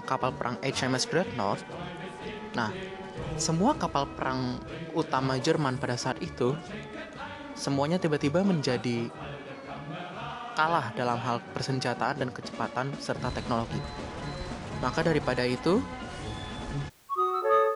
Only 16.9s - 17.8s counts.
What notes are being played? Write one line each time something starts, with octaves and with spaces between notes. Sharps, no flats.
C#6
F#4 D#6
E6
A4 C#5
D#6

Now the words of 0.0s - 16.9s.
kapal perang HMS Dreadnought, nah, semua kapal perang utama Jerman pada saat itu semuanya tiba-tiba menjadi kalah dalam hal persenjataan dan kecepatan serta teknologi. Maka daripada itu,